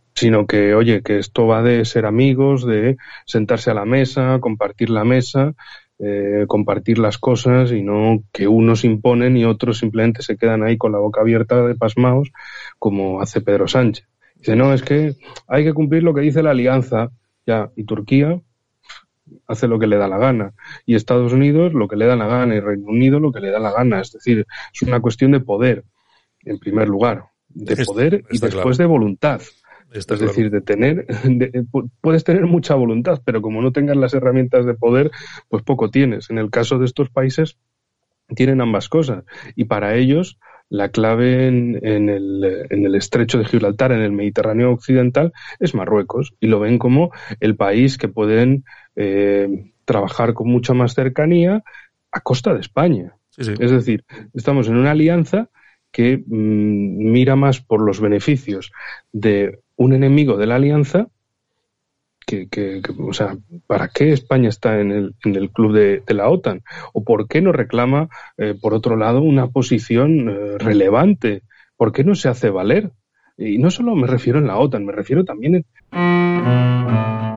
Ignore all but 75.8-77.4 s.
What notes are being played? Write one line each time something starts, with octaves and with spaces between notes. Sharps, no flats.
F3
B2
A2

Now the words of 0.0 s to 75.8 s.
sino que, oye, que esto va de ser amigos, de sentarse a la mesa, compartir la mesa, eh, compartir las cosas y no que unos imponen y otros simplemente se quedan ahí con la boca abierta de pasmaos, como hace Pedro Sánchez. Dice, no, es que hay que cumplir lo que dice la alianza y Turquía hace lo que le da la gana. Y Estados Unidos lo que le da la gana y Reino Unido lo que le da la gana. Es decir, es una cuestión de poder, en primer lugar. De poder y después de voluntad. Es decir, de tener, puedes tener mucha voluntad, pero como no tengas las herramientas de poder, pues poco tienes. En el caso de estos países, tienen ambas cosas. Y para ellos, la clave en, el, en, el, estrecho de Gibraltar, en el Mediterráneo occidental, es Marruecos. Y lo ven como el país que pueden eh, trabajar con mucha más cercanía a costa de España. Es decir, estamos en una alianza que mm, mira más por los beneficios de un enemigo de la alianza que, o sea, ¿para qué España está en el, en el club de, la OTAN? ¿O por qué no reclama, eh, por otro lado, una posición eh, relevante? ¿Por qué no se hace valer? Y no solo me refiero en la OTAN, me refiero también